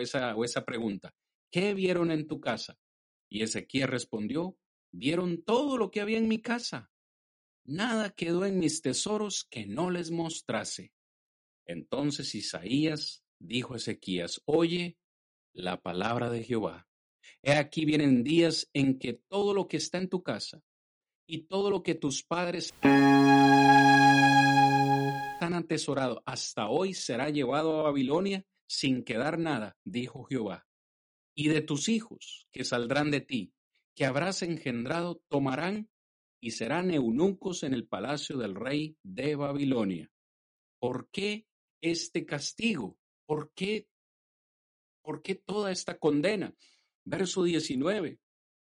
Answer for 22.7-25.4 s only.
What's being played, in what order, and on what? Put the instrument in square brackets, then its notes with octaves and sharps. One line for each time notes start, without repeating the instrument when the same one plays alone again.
[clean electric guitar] C#3 [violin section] G#5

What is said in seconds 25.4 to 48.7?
han atesorado hasta hoy será llevado a Babilonia sin quedar nada, dijo Jehová. Y de tus hijos que saldrán de ti, que habrás engendrado, tomarán y serán eunucos en el palacio del rey de Babilonia. ¿Por qué este castigo? ¿Por qué, por qué toda esta condena? Verso 19.